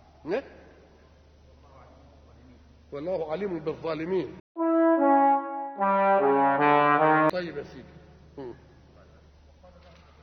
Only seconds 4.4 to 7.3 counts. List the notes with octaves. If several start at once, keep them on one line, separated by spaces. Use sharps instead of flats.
E4
C#4
G3
C#3
D3
D#3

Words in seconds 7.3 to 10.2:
طيب يا سيدي.